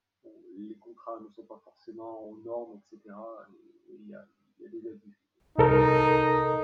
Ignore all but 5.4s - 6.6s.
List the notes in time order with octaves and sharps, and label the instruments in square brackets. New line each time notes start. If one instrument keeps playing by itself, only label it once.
[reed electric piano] C2 A4 A#4 [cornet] D#4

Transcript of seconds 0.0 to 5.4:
bon, les contrats ne sont pas forcément aux normes, etc. Et et il y a, il y a des abus.